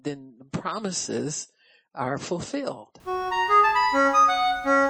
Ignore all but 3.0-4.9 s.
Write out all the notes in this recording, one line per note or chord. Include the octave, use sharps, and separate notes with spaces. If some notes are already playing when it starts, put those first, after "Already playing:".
F#4
A#5
G#4
A5
B5
C#4
D#6
F#5
C#4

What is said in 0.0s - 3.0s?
then promises are fulfilled.